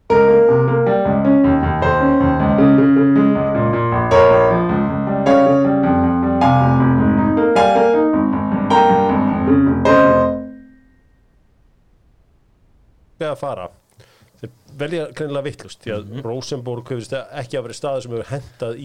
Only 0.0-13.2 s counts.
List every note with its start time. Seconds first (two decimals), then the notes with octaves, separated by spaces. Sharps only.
0.10 C#2 A#4
0.28 A#3
0.48 C3
0.68 A#3
0.86 G3
1.05 C#2
1.25 C#4
1.44 D#2
1.63 D#2
1.81 D#2 C5
2.00 C#4
2.20 D#2
2.40 C#2
2.58 C#3
2.78 C#3
2.96 C#3
3.16 G#3
3.35 C#2
3.55 A#2
3.73 A#2
3.92 A#1
4.11 A#1 A#4 C#5
4.30 A#1
4.50 F3
4.69 C#2
4.89 C#2
5.07 G3
5.26 C#3 C#5 F5
5.46 C#3
5.65 G3
5.83 F2
6.03 F2
6.23 G3
6.41 C3 F5 G#5
6.61 F1
6.80 F1
6.98 G#2
7.17 D#4
7.37 A#3
7.55 G3 F5 G#5
7.75 A#3
7.94 D#4
8.13 G#1
8.33 G#1
8.52 G2
8.70 A#3 G5 A#5
8.89 G2
9.09 G#1
9.29 F2
9.47 C#3
9.66 F1
9.85 C#3 C5 D#5
10.04 F1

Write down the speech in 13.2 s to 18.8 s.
gæða að fara þeir velja greinilega vittlust því að Rosenborg hefur ekki að vera staður sem hefur hentað